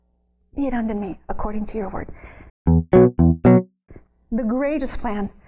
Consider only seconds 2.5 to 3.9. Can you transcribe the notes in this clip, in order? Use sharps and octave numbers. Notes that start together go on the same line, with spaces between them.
E2
B2 F#3
E2
B2 F#3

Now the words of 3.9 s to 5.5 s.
The greatest plan